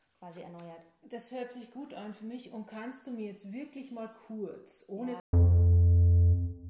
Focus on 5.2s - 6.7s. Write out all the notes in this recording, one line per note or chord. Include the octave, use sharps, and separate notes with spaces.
F2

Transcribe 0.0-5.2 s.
quasi erneuert. Das hört sich gut an für mich. Und kannst du mir jetzt wirklich mal kurz, ohne ja.